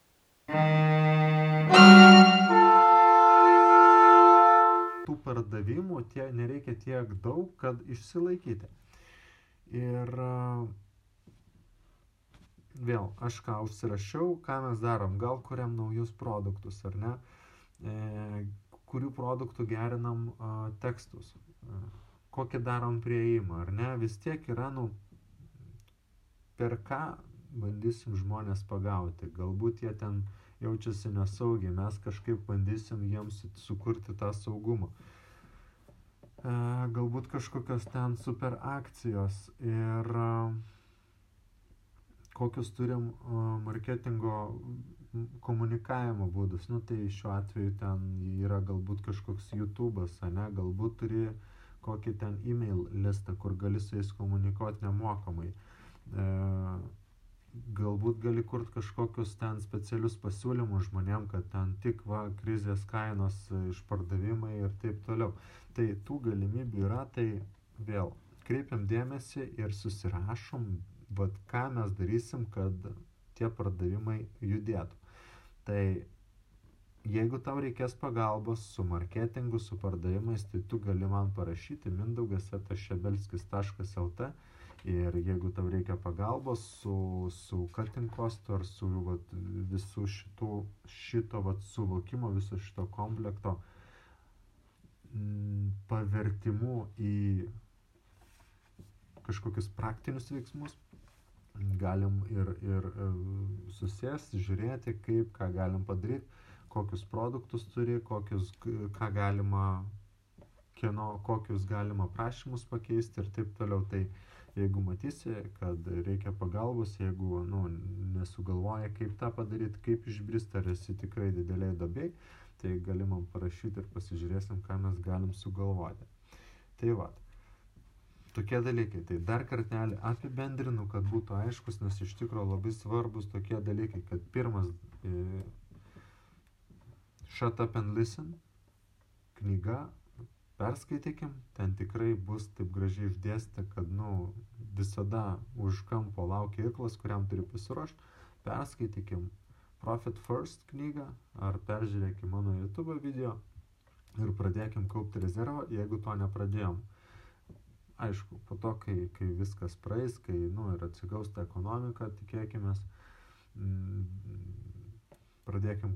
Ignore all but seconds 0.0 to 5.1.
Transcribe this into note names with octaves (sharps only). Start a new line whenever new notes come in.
D#3
F#3 G3 F#4 F6
F4 A4